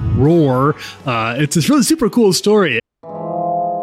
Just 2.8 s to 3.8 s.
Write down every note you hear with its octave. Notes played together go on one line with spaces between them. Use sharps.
E3
G#3
F3